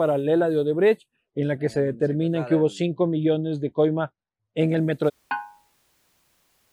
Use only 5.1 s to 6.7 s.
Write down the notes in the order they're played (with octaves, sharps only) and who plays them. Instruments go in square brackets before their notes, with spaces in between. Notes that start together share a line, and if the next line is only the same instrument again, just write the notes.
[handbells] G#5 A#5 C6 F#6 G6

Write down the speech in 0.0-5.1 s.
paralela de Odebrecht, en la que se determina que hubo 5 millones de coima en el metro